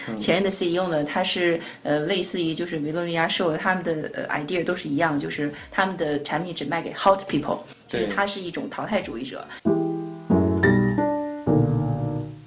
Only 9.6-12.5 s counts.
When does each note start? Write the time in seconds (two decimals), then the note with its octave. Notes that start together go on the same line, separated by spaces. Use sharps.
9.65 E3 G#3 G4
10.30 F#2 A2 F#3 G#3
10.63 B1 G3 A6 A#6
10.98 D4
11.46 B1 A#2 D3 D#3 A#4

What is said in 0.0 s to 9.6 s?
前任的 C E O 呢，他是呃类似于就是维多利亚秀，他们的呃 idea 都是一样，就是他们的产品只卖给 hot people。就是他是一种淘汰主义者，